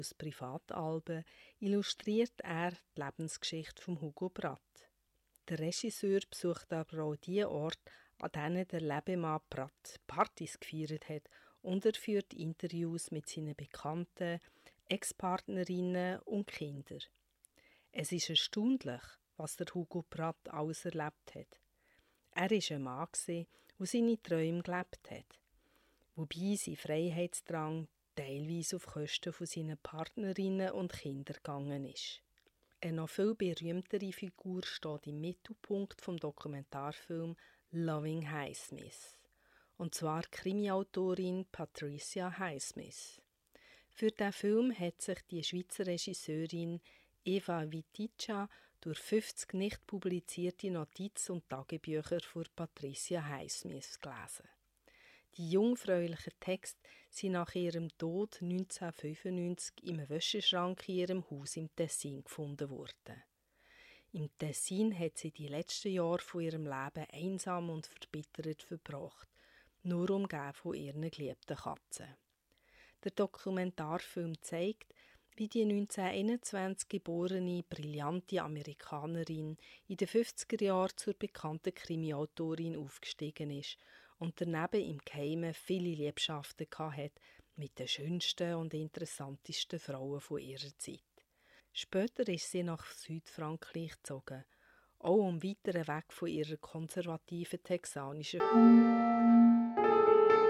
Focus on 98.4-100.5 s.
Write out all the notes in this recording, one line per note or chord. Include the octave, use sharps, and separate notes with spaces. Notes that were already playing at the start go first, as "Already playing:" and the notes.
Already playing: G4 A4
A#3
G#4
A4
G#4
A4
A4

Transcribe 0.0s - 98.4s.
aus Privatalben illustriert er die Lebensgeschichte von Hugo Pratt. Der Regisseur besucht aber auch die Orte, an denen der Lebemann Pratt Partys gefeiert hat und er führt Interviews mit seinen Bekannten, Ex-Partnerinnen und Kindern. Es ist erstaunlich, was der Hugo Pratt alles erlebt hat. Er war ein Mann, der seine Träume gelebt hat. Wobei sein Freiheitsdrang teilweise auf Kosten von seinen Partnerinnen und Kindern gegangen ist. Eine noch viel berühmtere Figur steht im Mittelpunkt vom Dokumentarfilm Loving Highsmith und zwar Krimiautorin Patricia Highsmith. Für den Film hat sich die Schweizer Regisseurin Eva Vitica durch 50 nicht publizierte Notiz- und Tagebücher von Patricia Highsmith gelesen. Die jungfräulichen Texte sind nach ihrem Tod 1995 im Wäscheschrank in ihrem Haus im Tessin gefunden worden. Im Tessin hat sie die letzten Jahre von ihrem Leben einsam und verbittert verbracht nur umgeben von ihren geliebten Katzen. Der Dokumentarfilm zeigt, wie die 1921 geborene, brillante Amerikanerin in den 50er Jahren zur bekannten Krimiautorin aufgestiegen ist und daneben im Geheimen viele Liebschaften hat mit den schönsten und interessantesten Frauen von ihrer Zeit. Später ist sie nach Südfrankreich gezogen, auch um weiter weg von ihrer konservativen texanischen